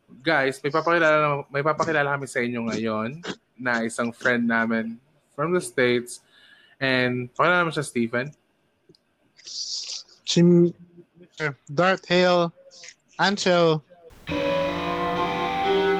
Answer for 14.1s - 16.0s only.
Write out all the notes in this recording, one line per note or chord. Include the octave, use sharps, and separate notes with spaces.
E2 D#3 D4 B4 C#5
F3
B3 G4
F#3 D#4 G4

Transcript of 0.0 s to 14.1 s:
guys, may papakilala may papakilala kami sa inyo ngayon na isang friend namin from the States. And pakilala mo siya, Stephen. Si Darth Hale, Ansel